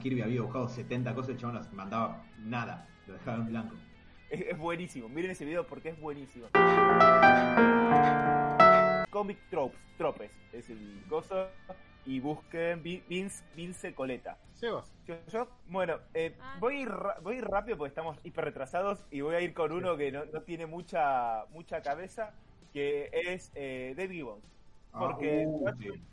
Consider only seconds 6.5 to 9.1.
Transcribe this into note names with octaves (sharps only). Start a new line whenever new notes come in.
A#1 G4
G4
A#1
E5
B2 G5
A#3
D3
D3
F#3 E5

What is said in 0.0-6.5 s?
Kirby había dibujado 70 cosas y el chabón las mandaba nada. Lo dejaba en blanco. Es, es buenísimo, miren ese video porque es buenísimo.